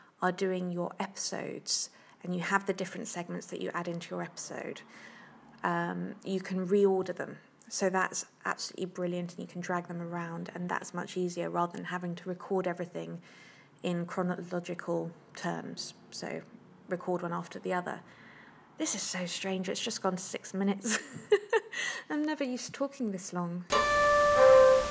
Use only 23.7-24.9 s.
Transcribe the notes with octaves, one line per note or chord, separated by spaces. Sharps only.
D5
C5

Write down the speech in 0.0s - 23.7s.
are doing your episodes and you have the different segments that you add into your episode, um, you can reorder them. So that's absolutely brilliant, and you can drag them around, and that's much easier rather than having to record everything in chronological terms. So record one after the other. This is so strange, it's just gone to six minutes. I'm never used to talking this long.